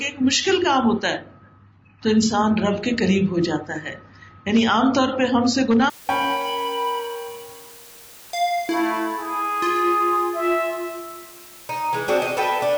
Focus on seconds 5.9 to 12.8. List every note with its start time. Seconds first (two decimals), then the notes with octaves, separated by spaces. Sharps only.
6.09 C#4 A#4 G5 B5
8.33 F5
8.69 A3 E4
9.18 G#4
9.62 F4
10.34 E5
11.69 D#4
11.93 E3 G#3
12.08 C4 D4 F#4 G#4
12.22 D#5
12.37 A4 B4 E5 G5
12.62 D4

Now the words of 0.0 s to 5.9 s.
ایک مشکل کام ہوتا ہے، تو انسان رب کے قریب ہو جاتا ہے۔ یعنی عام طور پہ ہم سے گناہ